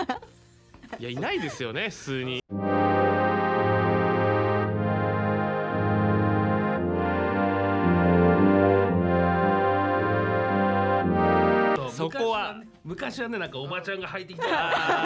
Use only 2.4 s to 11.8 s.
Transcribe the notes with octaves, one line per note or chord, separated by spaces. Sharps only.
G2 F3 G#3 C4 D#4 G4
F2 G#2
F2 G#2
D#3 G#3 C4 F4
F2 G#2
F2 G3 A#3 D4 F4
G2
F2
G2
F2 G3 C4 F4
G2
F2 G#2
G2
F2 G3 A#3 D#4 G4